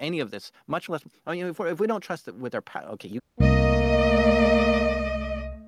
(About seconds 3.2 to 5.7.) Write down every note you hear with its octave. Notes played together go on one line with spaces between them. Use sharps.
C2 A3 A#3 D#5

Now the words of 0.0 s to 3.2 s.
any of this. Much less, I mean, if, if we don't trust it with our, pa- okay, you